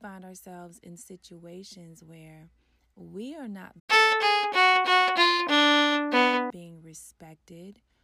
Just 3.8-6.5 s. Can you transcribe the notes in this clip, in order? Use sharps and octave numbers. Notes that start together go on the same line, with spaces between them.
A4
G#4
F#4
F#4
F4
D4
B3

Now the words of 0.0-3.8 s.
find ourselves in situations where we are not